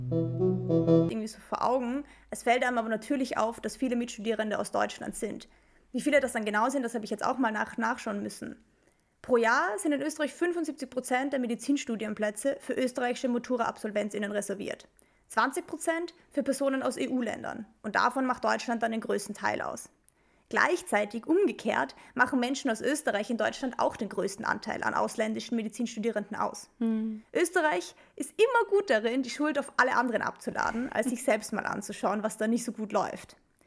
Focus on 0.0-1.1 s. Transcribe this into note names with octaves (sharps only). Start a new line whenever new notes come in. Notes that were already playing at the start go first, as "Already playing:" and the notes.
Already playing: B2
E3
F#3
E3
E3